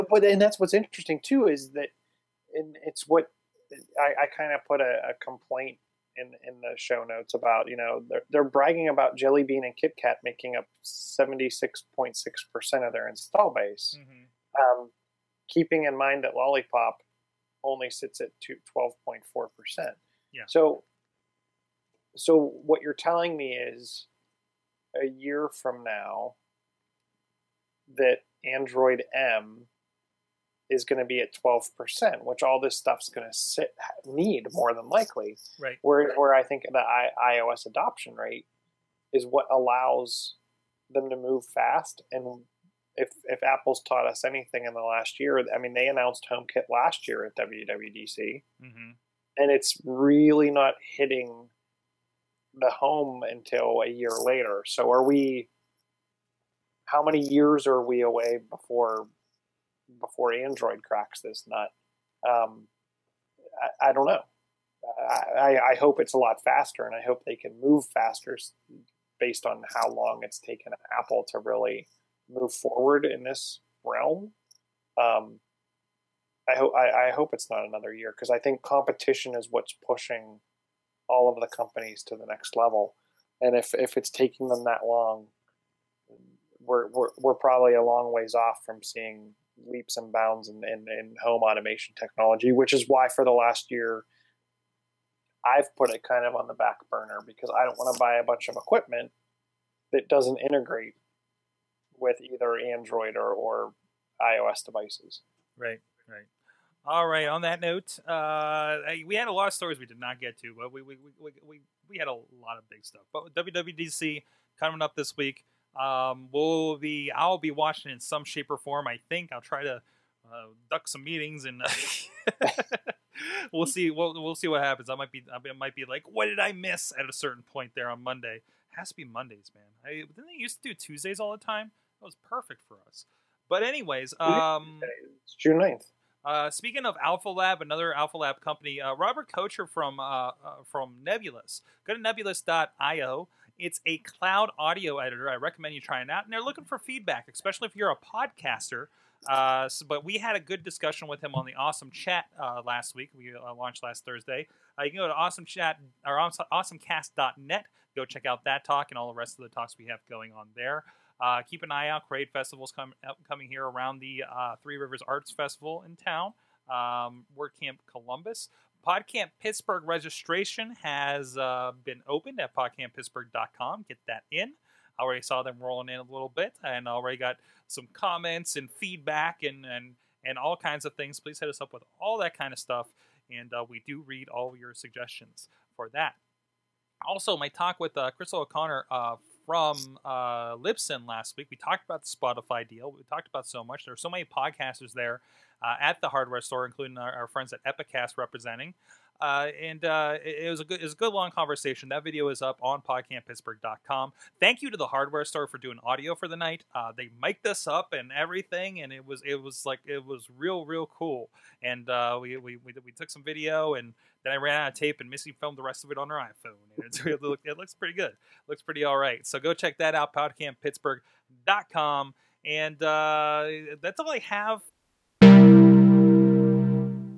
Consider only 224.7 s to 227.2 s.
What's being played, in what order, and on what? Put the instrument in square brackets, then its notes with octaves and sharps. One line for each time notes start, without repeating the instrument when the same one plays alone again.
[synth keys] C3 G3 E4 A#4